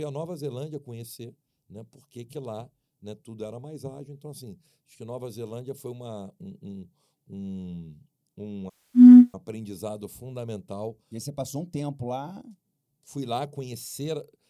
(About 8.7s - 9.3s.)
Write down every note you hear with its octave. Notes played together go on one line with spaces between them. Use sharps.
B3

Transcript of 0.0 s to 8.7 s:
à Nova Zelândia conhecer, né? Porque que lá né, tudo era mais ágil. Então, assim, acho que Nova Zelândia foi uma, um, um, um, um